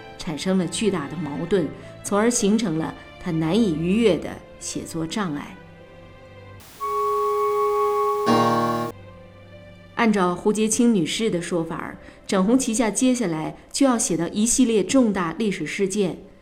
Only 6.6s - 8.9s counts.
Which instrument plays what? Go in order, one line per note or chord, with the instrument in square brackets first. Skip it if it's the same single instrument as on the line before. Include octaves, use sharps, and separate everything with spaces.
[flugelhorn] G#4 [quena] C#6
[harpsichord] A#2 D#3 A#3